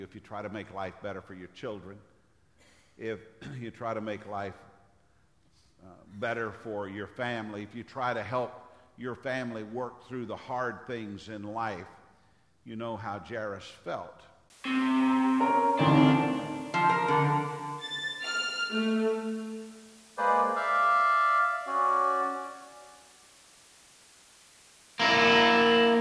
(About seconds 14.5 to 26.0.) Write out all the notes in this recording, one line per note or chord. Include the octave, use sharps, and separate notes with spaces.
C3
A#5
C#4 A#4 A#5
A1 D2 C4 D4 D#4 F5
F3
A#4
D3
A6
F6
A3
G#3 A#3 G#4 B4 C5 D5
D5 E5 F5
C#4 F#4 D5
A#3 E4